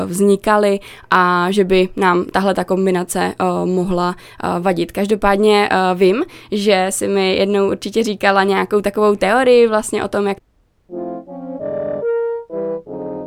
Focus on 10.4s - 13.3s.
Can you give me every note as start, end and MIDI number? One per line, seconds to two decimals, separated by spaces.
10.91 11.17 53
10.91 11.17 57
10.91 11.17 60
10.91 11.17 64
10.91 11.17 65
11.28 11.57 53
11.28 11.57 60
11.28 11.57 61
11.59 12.01 40
11.59 12.01 43
11.59 12.01 50
11.59 12.01 56
11.59 12.01 74
11.59 12.01 75
12.02 12.38 70
12.51 12.75 52
12.51 12.75 55
12.51 12.75 71
12.87 13.22 41
12.87 13.22 50
12.87 13.22 54
12.87 13.22 60
12.87 13.22 63
12.87 13.22 68